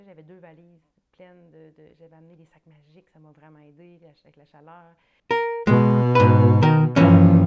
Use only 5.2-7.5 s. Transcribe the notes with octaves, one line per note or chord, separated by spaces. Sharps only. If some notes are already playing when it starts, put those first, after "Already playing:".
A#4
B2 G#3
G#2 B4
D#3 A#4
G2 E3 F3 A#3 C#4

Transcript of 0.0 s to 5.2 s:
J'avais deux valises pleines de... de j'avais amené des sacs magiques, ça m'a vraiment aidé avec la chaleur